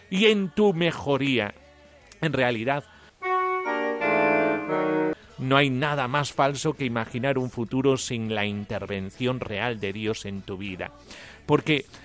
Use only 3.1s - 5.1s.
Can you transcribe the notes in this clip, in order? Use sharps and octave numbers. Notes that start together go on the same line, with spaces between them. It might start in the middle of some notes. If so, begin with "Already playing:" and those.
F#4
A#3 D4 G4 A#4
G#2 E3 A3 D4 F4
D#3 F#3